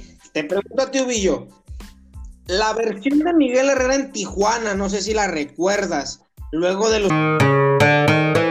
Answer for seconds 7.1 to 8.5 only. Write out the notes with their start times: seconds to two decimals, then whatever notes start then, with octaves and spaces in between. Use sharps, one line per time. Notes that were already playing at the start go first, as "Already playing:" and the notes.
Already playing: D#3
7.40 C#3
7.80 D3
8.08 D#3
8.35 E3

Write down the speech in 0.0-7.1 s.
te pregunto a ti, Ubillo. La versión de Miguel Herrera en Tijuana, no sé si la recuerdas, luego de lo